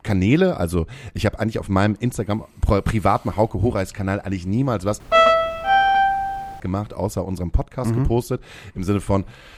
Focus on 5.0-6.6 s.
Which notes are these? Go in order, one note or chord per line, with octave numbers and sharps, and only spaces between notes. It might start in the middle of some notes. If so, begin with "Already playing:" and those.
E5
G5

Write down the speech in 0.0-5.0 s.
Kanäle. Also ich habe eigentlich auf meinem Instagram pri- privaten Hauke Horeis Kanal eigentlich niemals was